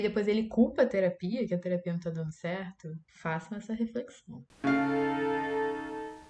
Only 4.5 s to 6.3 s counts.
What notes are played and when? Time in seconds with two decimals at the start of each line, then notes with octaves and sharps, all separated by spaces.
4.64 C#3 D#4 A4 F5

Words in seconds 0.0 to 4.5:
depois ele culpa a terapia, que a terapia não tá dando certo, façam essa reflexão.